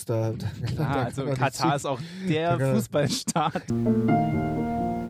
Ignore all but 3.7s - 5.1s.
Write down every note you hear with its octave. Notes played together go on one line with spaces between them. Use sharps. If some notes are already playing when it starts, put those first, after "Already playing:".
Already playing: A#2
A3
D#3 F5
D#2
A#3
F3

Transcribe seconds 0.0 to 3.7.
da, da, da Klar, kann also Katar ist auch der Da Fußballstaat